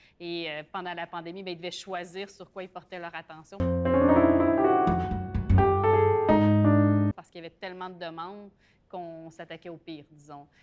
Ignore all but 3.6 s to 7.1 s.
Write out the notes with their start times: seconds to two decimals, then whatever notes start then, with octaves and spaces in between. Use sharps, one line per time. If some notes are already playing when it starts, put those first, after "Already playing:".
Already playing: F2 C4
3.85 C4
3.94 C#4
4.01 D4
4.09 D#4
4.16 E4
4.40 E4
4.58 G4
4.64 F#4
4.87 F2
5.11 F#2
5.34 F#2
5.49 F#2
5.58 G2 G4
5.84 A4
5.93 G#4
6.29 G#2 D#4
6.64 D4